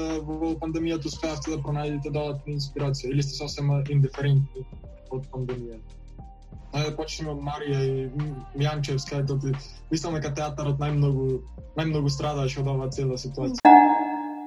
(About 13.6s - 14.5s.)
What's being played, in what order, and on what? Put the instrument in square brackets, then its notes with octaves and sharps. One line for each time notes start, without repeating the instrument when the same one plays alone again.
[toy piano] D4 D#5 F#5 A#5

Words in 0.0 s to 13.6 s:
во пандемијата успеавте да пронајдете додатна инспирација или сте сосема индиферентни од пандемијата? Ајде почнеме од Марија и Мјанчевска, ти мислам дека театарот најмногу најмногу страдаше од оваа цела ситуација.